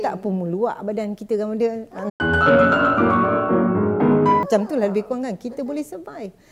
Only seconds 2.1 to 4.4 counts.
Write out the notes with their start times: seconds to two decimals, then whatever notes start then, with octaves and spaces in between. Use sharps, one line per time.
2.20 E2 F#6
2.33 F#6
2.41 E6
2.46 B2 F#3 A#3 C#4 F6
2.59 E6
2.72 A#1 F6
2.85 E6
2.97 A2 F#3 A#3 D6
3.10 C#6
3.23 A#1
3.48 A2 F#3 A#3
3.75 G#2
4.00 D#3 G#3 B3
4.26 B5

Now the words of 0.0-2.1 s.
tak pun meluak badan kita kan dia ah.